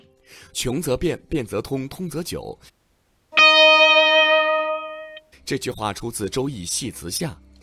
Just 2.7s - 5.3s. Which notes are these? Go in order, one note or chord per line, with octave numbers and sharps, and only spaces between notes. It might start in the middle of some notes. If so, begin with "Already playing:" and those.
D#4 D#5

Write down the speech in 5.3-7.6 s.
这句话出自《周易·系辞下》，